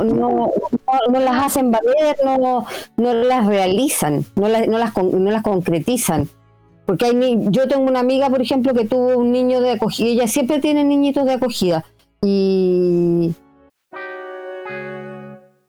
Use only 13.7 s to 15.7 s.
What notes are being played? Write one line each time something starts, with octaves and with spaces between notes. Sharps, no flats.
D#4 F#4 G4 C#5
C#2 G#4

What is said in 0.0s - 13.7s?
No, no, las hacen valer, no, no las realizan, no las, no las, no las concretizan. Porque hay, yo tengo una amiga, por ejemplo, que tuvo un niño de acogida, ella siempre tiene niñitos de acogida. Y